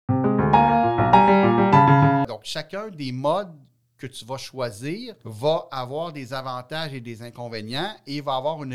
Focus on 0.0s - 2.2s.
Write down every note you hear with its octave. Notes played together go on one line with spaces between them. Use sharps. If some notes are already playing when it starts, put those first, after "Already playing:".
C3
G#3
D2
A#3 G#5 A#5
A#3
A#2
B1
G3 G#5 A#5
G3
A#2
G3
C#3 A5 B5
C#3
C#3